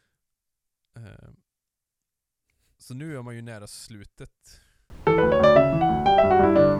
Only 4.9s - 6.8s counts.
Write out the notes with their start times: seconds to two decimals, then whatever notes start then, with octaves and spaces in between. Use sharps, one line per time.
5.07 E3 A4
5.18 D2 B4
5.32 C#5
5.39 D2 D5
5.56 C#3 E5
5.73 E3
5.81 F#5
5.89 D2
6.06 G3 G5
6.18 E5
6.23 G2
6.31 F#4
6.39 G2 E4
6.56 D3 D4